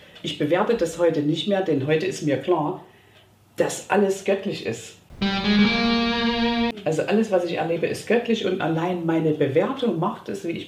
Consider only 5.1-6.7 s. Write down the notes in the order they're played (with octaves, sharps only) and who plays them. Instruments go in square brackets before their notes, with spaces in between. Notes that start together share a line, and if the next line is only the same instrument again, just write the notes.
[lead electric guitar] G3
G#3
G#3
A#3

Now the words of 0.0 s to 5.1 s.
ich bewerte das heute nicht mehr, denn heute ist mir klar, dass alles göttlich ist.